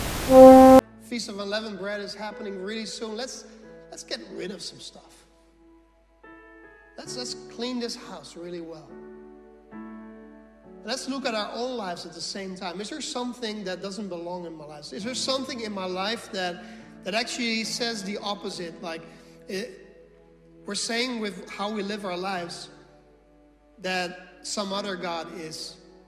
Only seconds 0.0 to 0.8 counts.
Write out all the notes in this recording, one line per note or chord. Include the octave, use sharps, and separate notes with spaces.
C4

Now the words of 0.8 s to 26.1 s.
Feast of Unleavened Bread is happening really soon. Let's, let's get rid of some stuff. Let's, let's clean this house really well. Let's look at our own lives at the same time. Is there something that doesn't belong in my life? Is there something in my life that, that actually says the opposite? Like, it, we're saying with how we live our lives that some other God is,